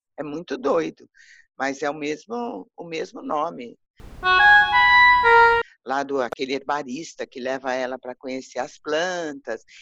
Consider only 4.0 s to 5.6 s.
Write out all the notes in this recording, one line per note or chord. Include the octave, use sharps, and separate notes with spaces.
F#4
G#5
B5
A#4